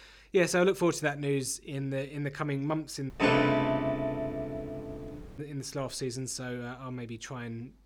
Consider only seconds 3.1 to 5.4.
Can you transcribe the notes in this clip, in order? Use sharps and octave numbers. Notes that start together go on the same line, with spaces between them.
C#2 G2 C3 A3 B4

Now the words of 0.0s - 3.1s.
yeah, so I look forward to that news in the in the coming months in